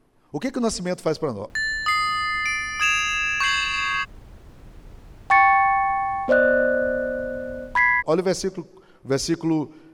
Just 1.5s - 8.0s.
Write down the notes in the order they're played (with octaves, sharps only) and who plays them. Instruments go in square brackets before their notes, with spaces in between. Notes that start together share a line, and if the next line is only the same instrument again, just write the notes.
[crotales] A6
D#6 C7
D7
D#6 G#6 E7 F7
C#6 G6 G#6 C7 F#7
[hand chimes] G5 C#6 A6 C#7
B3 C5 D5 D#5 F#6
B5 G#6 B6 C7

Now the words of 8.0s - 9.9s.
Olha o versículo, versículo